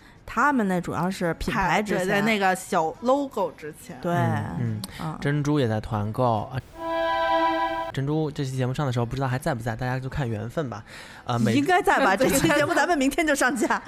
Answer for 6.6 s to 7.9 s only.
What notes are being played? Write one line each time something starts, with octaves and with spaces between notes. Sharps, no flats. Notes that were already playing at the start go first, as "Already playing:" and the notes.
E4 G5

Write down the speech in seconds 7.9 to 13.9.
珍珠这期节目上的时候不知道还在不在，大家就看缘分吧。啊，美应该在吧？这期节目咱们明天就上架。